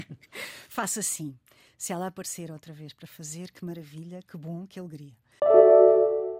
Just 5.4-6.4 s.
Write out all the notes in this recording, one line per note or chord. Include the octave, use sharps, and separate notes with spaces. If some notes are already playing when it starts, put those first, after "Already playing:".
F#4 A4 D5 E5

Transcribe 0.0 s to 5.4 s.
faço assim. Se ela aparecer outra vez para fazer, que maravilha, que bom, que alegria.